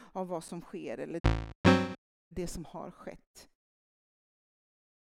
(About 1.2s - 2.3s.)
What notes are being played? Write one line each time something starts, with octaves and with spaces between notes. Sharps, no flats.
A1
G2 F#3 C4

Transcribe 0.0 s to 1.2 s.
av vad som sker eller